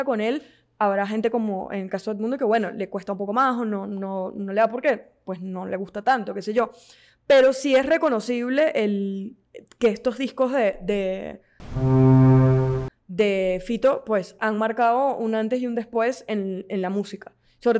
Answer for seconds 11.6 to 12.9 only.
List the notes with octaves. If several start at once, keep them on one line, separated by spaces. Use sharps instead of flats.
C3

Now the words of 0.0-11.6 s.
con él. Habrá gente como en el caso del mundo que, bueno, le cuesta un poco más o no, no, no le da por qué, pues no le gusta tanto, qué sé yo. Pero sí es reconocible el, que estos discos de, de,